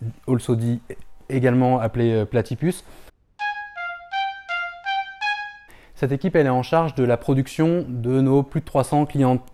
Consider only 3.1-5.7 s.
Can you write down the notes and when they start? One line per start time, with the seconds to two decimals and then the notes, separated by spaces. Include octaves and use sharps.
3.40 G#5
3.76 F5
4.12 G5
4.49 F5
4.85 G5
5.22 G#5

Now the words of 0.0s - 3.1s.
also également appelé euh, Platypus.